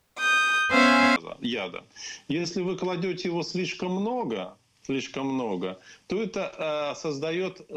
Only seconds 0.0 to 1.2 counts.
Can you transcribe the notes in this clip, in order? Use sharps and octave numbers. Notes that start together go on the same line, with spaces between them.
D#6 G6
B3 C#4 C5 E5 F5 G#5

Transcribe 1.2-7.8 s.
яда. Если вы кладете его слишком много, слишком много, то это э, создает